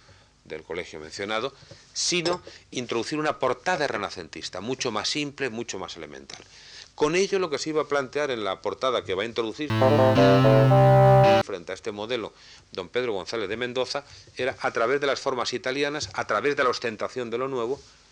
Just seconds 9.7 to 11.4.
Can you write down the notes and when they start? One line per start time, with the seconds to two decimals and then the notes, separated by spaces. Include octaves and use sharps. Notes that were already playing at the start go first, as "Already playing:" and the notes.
Already playing: A2
9.81 C3
9.90 D3
9.98 C3
10.16 G2 C3
10.44 A2
10.71 G3
11.24 A2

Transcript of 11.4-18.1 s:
frente a este modelo don Pedro González de Mendoza era a través de las formas italianas, a través de la ostentación de lo nuevo,